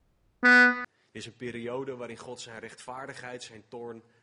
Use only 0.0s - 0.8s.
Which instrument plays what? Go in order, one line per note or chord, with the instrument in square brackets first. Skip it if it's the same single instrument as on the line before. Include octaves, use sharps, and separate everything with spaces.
[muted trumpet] B3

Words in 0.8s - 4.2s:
Het is een periode waarin God zijn rechtvaardigheid, zijn toorn